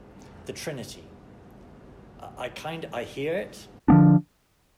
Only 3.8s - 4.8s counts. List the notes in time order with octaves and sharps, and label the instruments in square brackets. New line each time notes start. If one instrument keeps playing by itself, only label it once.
[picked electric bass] D3 F3 B3 D4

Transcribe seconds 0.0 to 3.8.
The Trinity. I, kind I hear it.